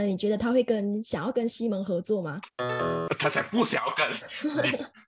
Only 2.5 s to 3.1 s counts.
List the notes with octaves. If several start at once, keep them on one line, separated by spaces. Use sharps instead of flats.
B2
A4
E2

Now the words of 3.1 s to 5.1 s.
他才不想要跟。